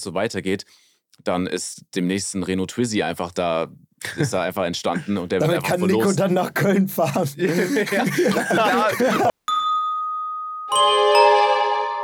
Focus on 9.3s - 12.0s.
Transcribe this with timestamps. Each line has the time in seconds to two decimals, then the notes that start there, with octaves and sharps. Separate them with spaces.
9.48 D#6
10.72 G#4 C5 D5 C6 G7
11.15 A#5